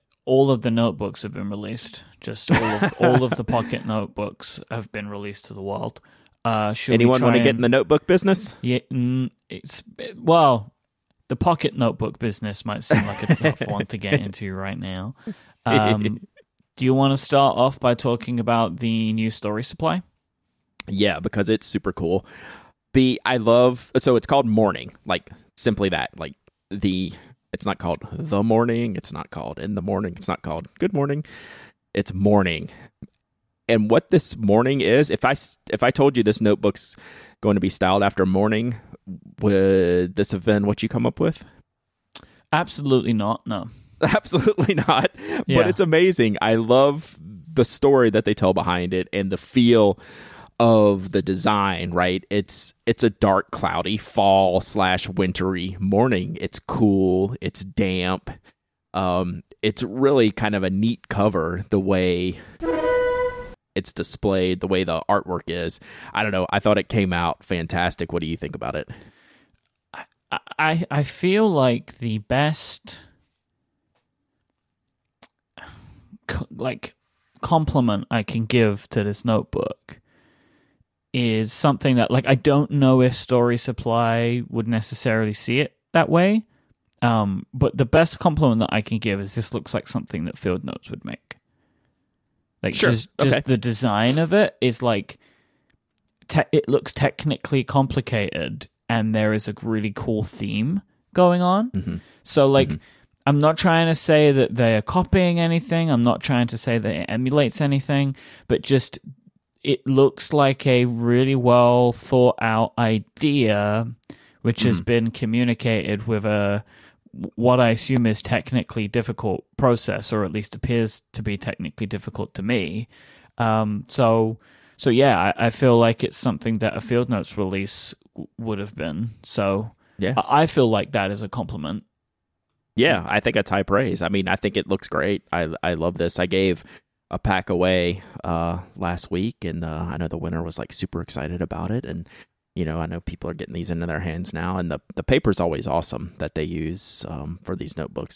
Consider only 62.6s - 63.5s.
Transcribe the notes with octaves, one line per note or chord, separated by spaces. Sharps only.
E4
B4
D#4
D#5
B4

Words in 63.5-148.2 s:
it's displayed, the way the artwork is. I don't know. I thought it came out fantastic. What do you think about it? I I feel like the best like compliment I can give to this notebook is something that like I don't know if Story Supply would necessarily see it that way. Um, but the best compliment that I can give is this looks like something that Field Notes would make. Like Sure. just just Okay. the design of it is like te- it looks technically complicated and there is a really cool theme going on. Mm-hmm. So like I'm not trying to say that they are copying anything. I'm not trying to say that it emulates anything, but just it looks like a really well thought out idea which has been communicated with a what I assume is technically difficult process, or at least appears to be technically difficult to me. Um, so, so yeah, I, I feel like it's something that a field notes release w- would have been. So, Yeah. I, I feel like that is a compliment. Yeah, I think it's high praise. I mean, I think it looks great. I I love this. I gave a pack away uh, last week, and uh, I know the winner was like super excited about it. And you know, I know people are getting these into their hands now, and the the paper's always awesome that they use um, for these notebooks.